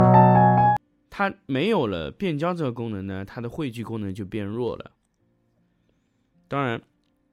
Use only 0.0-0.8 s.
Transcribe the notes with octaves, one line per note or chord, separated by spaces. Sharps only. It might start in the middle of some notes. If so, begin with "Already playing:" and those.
Already playing: B2 F#3
A5
G#5
G#5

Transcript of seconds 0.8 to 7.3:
它没有了变焦这个功能呢，它的汇聚功能就变弱了。当然